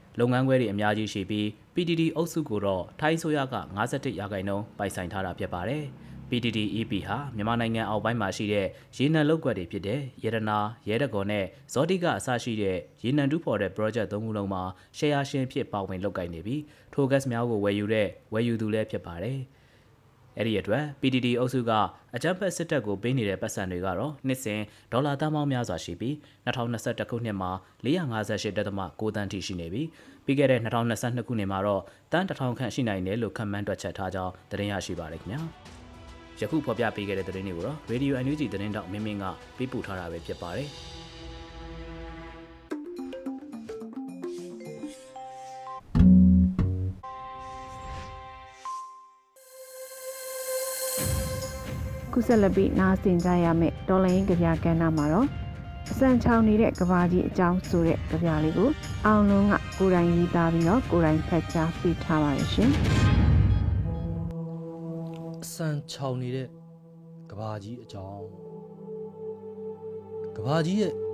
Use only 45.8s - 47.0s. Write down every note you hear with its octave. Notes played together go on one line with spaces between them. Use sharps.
E2 F#3
F#2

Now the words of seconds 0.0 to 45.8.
လုပ်ငန်းခွဲတွေအများကြီးရှိပြီး PTT အုပ်စုကိုတော့ထိုင်းဆိုရက 51ရာခိုင်နှုန်းပိုင်ဆိုင်ထားတာဖြစ်ပါတယ်။ PTT EP ဟာမြန်မာနိုင်ငံအောက်ပိုင်းမှာရှိတဲ့ရေနံလောက်ကွက်တွေဖြစ်တဲ့ရတနာရဲတကော်နဲ့ဇောတိကအစရှိတဲ့ရေနံတူးဖော်တဲ့ project သုံးခုလုံးမှာ share ရှင်ဖြစ်ပါဝင်လုပ်ကိုင်နေပြီး ထို gas များကိုဝယ်ယူတဲ့ဝယ်ယူသူလည်းဖြစ်ပါတယ်။ အဲ့ဒီအတွက် PDD အုပ်စုက အကြမ်းဖက်စစ်တပ်ကိုပေးနေတဲ့ပတ်စံတွေကတော့နှစ်စဉ်ဒေါ်လာတန်ပေါင်းများစွာရှိပြီး 2021ခုနှစ်မှာ 458.6တန်းထိရှိနေပြီး ပြီးခဲ့တဲ့2022ခုနှစ်မှာတော့ တန်း1000ခန့်ရှိနိုင်တယ်လို့ခန့်မှန်းတွက်ချက်ထားကြောင်းသတင်းရရှိပါရခင်ဗျာ ယခုဖော်ပြပေးခဲ့တဲ့သတင်းတွေကိုတော့ Radio NUG သတင်းတောက်မင်းမင်းက ပေးပို့ထားတာပဲဖြစ်ပါတယ်